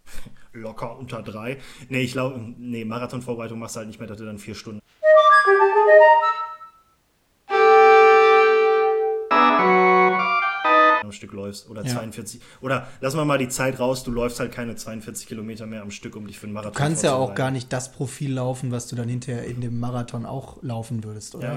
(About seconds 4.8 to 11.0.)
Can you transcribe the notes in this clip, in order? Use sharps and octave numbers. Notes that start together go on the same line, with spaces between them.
D#5
D6
G#6
G4
A5
G#4
D#5
A#5
E6
G4 A4 G5
B3 D4 G#4 E5 A#5 E6
F#3 B4 C#5
F5 D6
G5
D#4 B4 D#5 A5